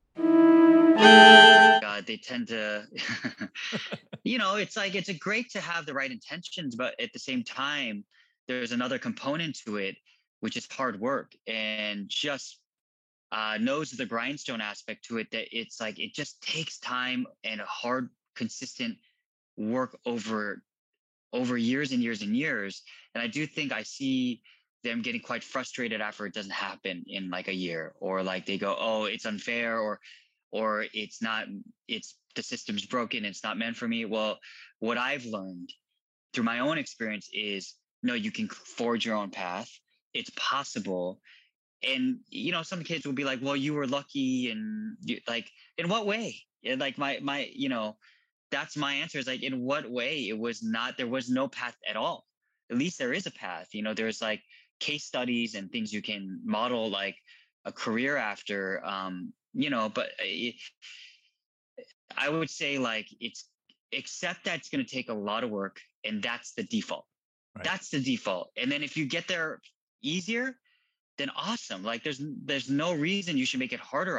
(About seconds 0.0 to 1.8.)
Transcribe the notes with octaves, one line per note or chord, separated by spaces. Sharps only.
D#4 E4
A3 G#4 G5 A5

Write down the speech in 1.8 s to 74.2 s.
uh, they tend to you know it's like it's great to have the right intentions but at the same time there's another component to it which is hard work and just uh, of the grindstone aspect to it that it's like it just takes time and a hard consistent work over over years and years and years. And i do think i see them getting quite frustrated after it doesn't happen in like a year or like they go oh it's unfair or or it's not it's the system's broken it's not meant for me. Well what i've learned through my own experience is no you can forge your own path. It's possible. And you know some kids will be like well you were lucky and you, like in what way? And like my my you know that's my answer is like in what way? It was not there was no path at all. At least there is a path you know there's like case studies and things you can model like a career after um you know, but it, I would say like it's accept that it's going to take a lot of work and that's the default. Right. That's the default. And then if you get there easier, then awesome. Like there's there's no reason you should make it harder